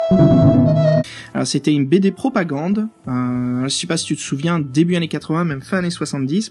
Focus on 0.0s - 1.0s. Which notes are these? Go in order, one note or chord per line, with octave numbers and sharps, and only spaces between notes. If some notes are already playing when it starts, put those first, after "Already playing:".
Already playing: E5
F#3
C#3 E3
B2 D#3
A2 C#3
B2 D#3
D#5
E5
D#5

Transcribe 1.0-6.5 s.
Alors c'était une BD propagande. Euh, je sais pas si tu te souviens, début années 80, même fin années 70,